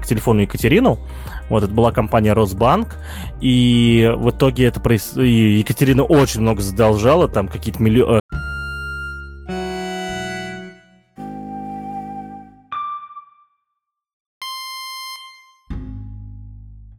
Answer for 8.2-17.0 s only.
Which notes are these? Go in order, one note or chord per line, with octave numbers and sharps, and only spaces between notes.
C#2 C#3 F6
F#3 E4 F#5
E1
G#1 G5
D6
C6
G#1 C#4